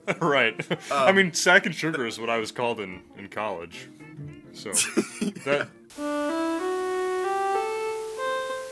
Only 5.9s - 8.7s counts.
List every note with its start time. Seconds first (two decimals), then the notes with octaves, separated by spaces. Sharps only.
5.98 D4
6.29 E4
6.61 F#4
7.24 G4
7.55 A4
8.18 C5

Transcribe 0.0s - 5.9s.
right. Um, I mean, sack and sugar is what I was called in, in college. So that